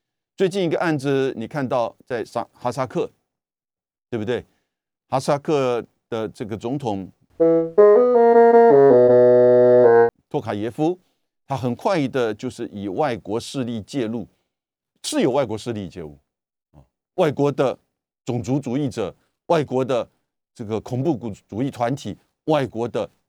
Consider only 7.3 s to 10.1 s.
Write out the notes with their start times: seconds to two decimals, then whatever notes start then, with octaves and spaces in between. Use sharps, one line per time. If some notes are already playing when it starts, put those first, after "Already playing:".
7.40 E3
7.78 G#3
7.96 B3
8.15 A#3
8.34 A#3
8.53 A#3
8.71 C#3
8.91 B2
9.09 B2
9.84 A#2